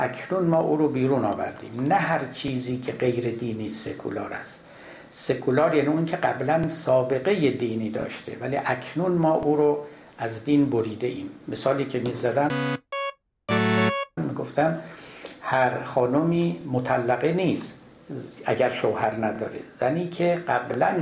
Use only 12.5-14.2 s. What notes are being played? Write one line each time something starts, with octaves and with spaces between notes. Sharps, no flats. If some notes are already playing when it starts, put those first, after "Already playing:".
Already playing: C#3 B3
C#5
A2 F#3 A3 D5
C#5